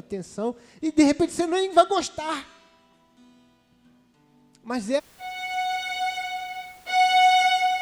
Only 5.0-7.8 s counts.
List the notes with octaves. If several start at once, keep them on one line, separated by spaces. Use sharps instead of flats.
F#5
F#5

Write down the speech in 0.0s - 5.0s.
atenção e de repente você nem vai gostar. Mas é